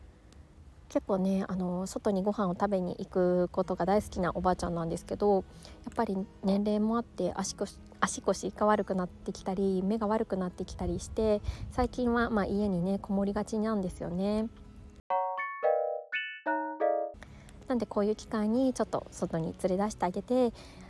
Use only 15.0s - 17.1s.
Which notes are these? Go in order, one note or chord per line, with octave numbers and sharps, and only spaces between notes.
C#5 F#5 A#5 C#6
C#6 A6 C#7
A#4 B4 D5 D#5 F5 G5
F#6 A6 C#7 D#7 E7 F#7
D#4 C#5 E5 A#5 F#6
E4 G#4 A4 D5 D#5 F5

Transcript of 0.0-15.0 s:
結構ねあの外にご飯を食べに行くことが大好きなおばあちゃんなんですけどやっぱり年齢もあって足腰足腰が悪くなってきたり目が悪くなってきたりして最近はまあ家にねこもりがちなんですよね。